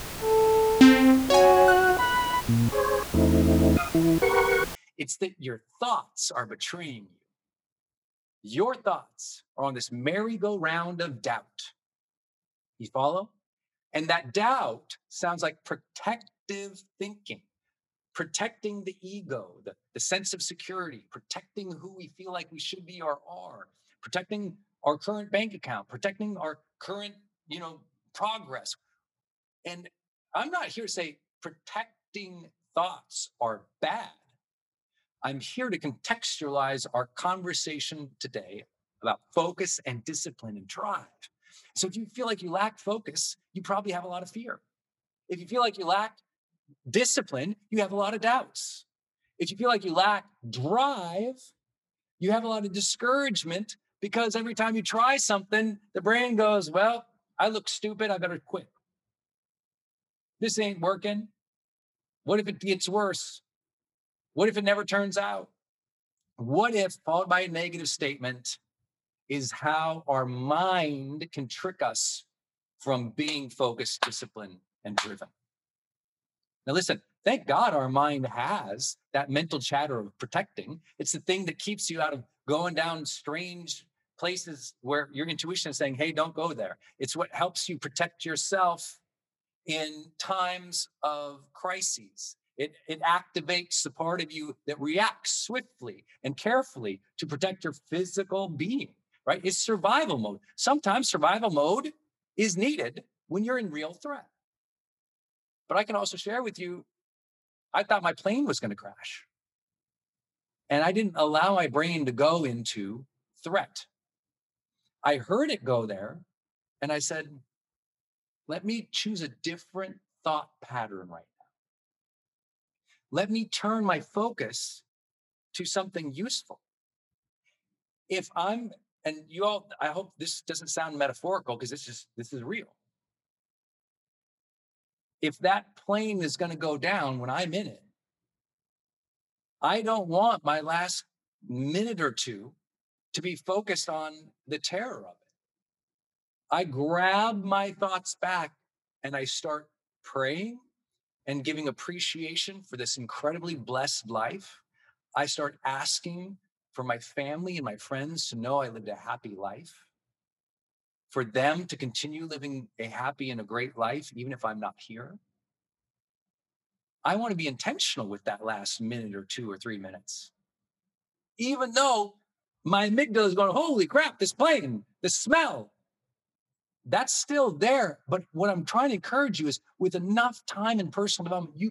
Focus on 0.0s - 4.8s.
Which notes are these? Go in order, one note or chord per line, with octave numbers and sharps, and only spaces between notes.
A4
C4
F#4 C#5 G#5
F#6
B5
A#2
G#4 C5 C#5
E2 A3 C4 D#4 E4
F5 D#6
E3 E4
G4 A#4 B4 F#5 C#6